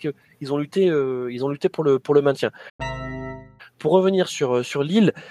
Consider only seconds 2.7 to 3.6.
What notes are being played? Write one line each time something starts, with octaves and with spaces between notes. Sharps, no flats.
G#1 C3 E5 A#5 B6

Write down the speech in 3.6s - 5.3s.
Pour revenir sur sur Lille,